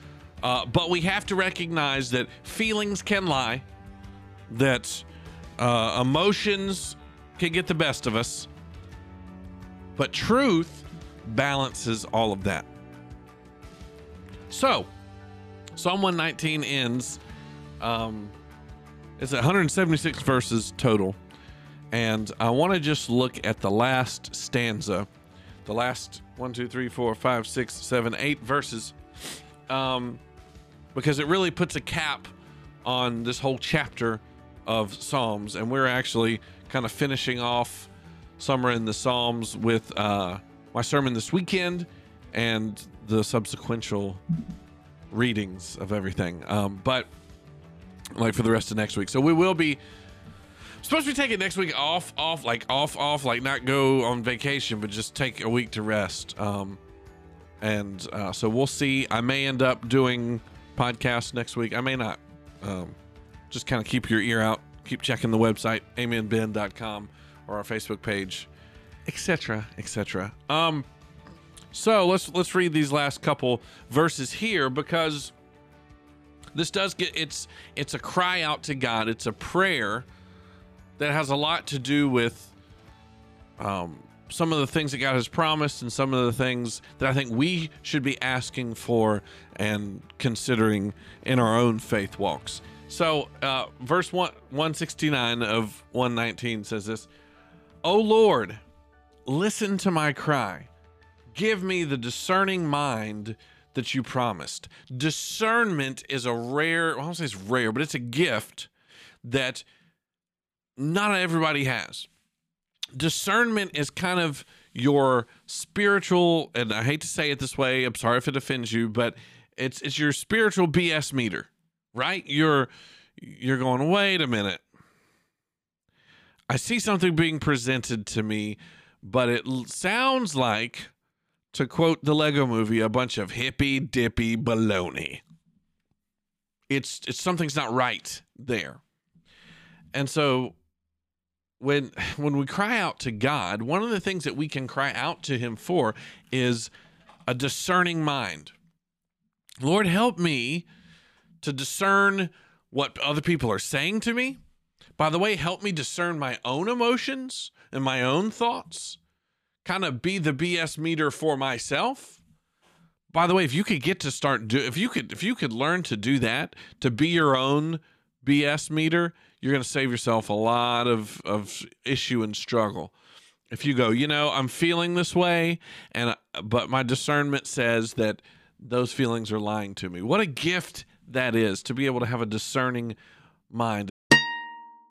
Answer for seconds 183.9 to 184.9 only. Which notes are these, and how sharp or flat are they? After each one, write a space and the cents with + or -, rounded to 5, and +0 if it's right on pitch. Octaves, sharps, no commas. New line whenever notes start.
A#5 +10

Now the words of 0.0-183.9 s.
Uh, but we have to recognize that feelings can lie, that uh, emotions can get the best of us, but truth balances all of that. So, Psalm 119 ends. Um, it's 176 verses total. And I want to just look at the last stanza, the last one, two, three, four, five, six, seven, eight verses, um, because it really puts a cap on this whole chapter of Psalms. And we're actually kind of finishing off Summer in the Psalms with uh, my sermon this weekend and the subsequential readings of everything. Um, but like for the rest of next week. So we will be supposed to be taking next week off, off, like off, off, like not go on vacation, but just take a week to rest. Um, and uh, so we'll see. I may end up doing podcasts next week. I may not. Um, just kind of keep your ear out. Keep checking the website, amenben.com or our Facebook page, etc., etc. Um, so let's let's read these last couple verses here because this does get it's it's a cry out to God. It's a prayer that has a lot to do with um, some of the things that God has promised and some of the things that I think we should be asking for and considering in our own faith walks. So, uh, verse one, 169 of 119 says this O Lord, listen to my cry. Give me the discerning mind that you promised. Discernment is a rare, well, I don't say it's rare, but it's a gift that not everybody has. Discernment is kind of your spiritual, and I hate to say it this way, I'm sorry if it offends you, but it's it's your spiritual BS meter, right? You're you're going, wait a minute. I see something being presented to me, but it sounds like to quote the Lego movie, a bunch of hippy dippy baloney. It's it's something's not right there. And so when when we cry out to God, one of the things that we can cry out to him for is a discerning mind. Lord, help me to discern what other people are saying to me. By the way, help me discern my own emotions and my own thoughts kind of be the BS meter for myself. By the way, if you could get to start do if you could if you could learn to do that, to be your own BS meter, you're going to save yourself a lot of of issue and struggle. If you go, you know, I'm feeling this way and but my discernment says that those feelings are lying to me. What a gift that is to be able to have a discerning mind.